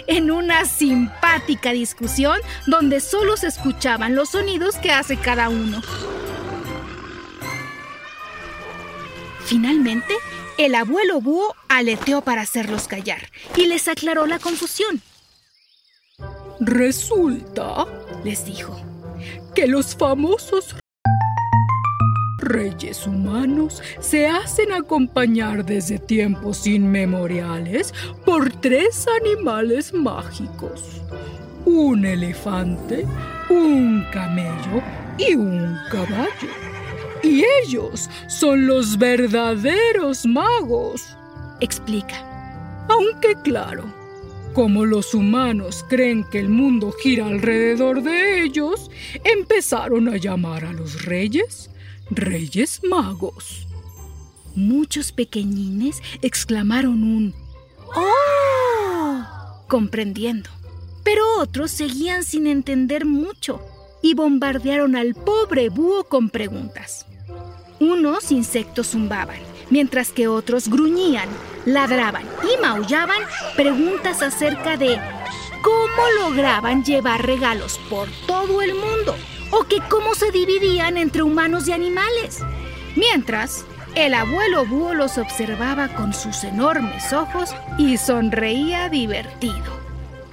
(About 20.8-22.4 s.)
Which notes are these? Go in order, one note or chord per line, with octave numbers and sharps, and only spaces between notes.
A2 G5
A5
A#5
A2 A#5
C6
D6
A2 D#6
D#6